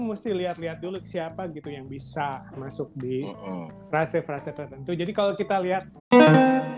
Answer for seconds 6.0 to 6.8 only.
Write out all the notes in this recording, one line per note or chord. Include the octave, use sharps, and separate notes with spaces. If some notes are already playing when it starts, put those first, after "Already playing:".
B3
D#4
D#3
C4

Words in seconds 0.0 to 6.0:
mesti lihat-lihat dulu siapa gitu yang bisa masuk di Mm-mm. frase-frase tertentu. Jadi kalau kita lihat